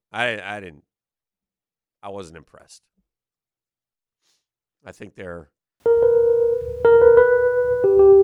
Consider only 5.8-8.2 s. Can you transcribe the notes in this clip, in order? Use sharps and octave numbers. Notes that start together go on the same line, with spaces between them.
A#4
B4
A#4
B4
B4
G4
G4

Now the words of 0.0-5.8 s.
I I didn't I wasn't impressed. I think they're